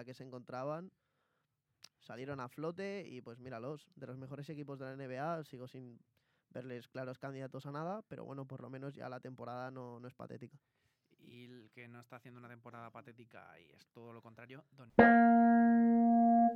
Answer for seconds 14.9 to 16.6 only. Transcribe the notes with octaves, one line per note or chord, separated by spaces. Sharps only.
A#3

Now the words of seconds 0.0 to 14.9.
que se encontraban, salieron a flote y pues míralos, de los mejores equipos de la NBA, sigo sin verles claros candidatos a nada, pero bueno, por lo menos ya la temporada no, no es patética. Y el que no está haciendo una temporada patética y es todo lo contrario, Don